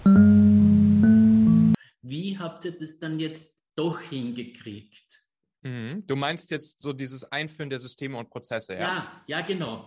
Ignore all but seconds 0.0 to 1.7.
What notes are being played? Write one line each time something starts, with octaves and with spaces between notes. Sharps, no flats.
G3
G2 G#3
D3 F3
A2 A3
E3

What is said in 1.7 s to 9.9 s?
wie habt ihr das dann jetzt doch hingekriegt? Mhm. Du meinst jetzt so dieses Einführen der Systeme und Prozesse, ja? Ja, ja, genau.